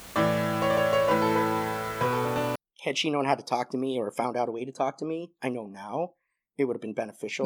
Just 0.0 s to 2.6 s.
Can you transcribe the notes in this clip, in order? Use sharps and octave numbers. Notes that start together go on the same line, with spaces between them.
A2 E3 D5
C#5
D5
C#5
C#5
A2 E3 B4
A4
B4
B2 B4
A4
D4
D4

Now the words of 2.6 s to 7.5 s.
Had she known how to talk to me or found out a way to talk to me, I know now it would have been beneficial.